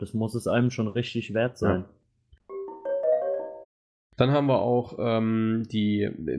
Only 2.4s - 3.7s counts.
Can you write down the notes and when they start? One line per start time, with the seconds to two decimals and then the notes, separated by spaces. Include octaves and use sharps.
2.50 G4
2.68 E4
2.85 E4 C#5
3.03 B4 D#5
3.12 F5
3.22 G4 C#5
3.34 D5
3.39 E4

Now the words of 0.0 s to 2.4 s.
Das muss es einem schon richtig wert sein. Ja.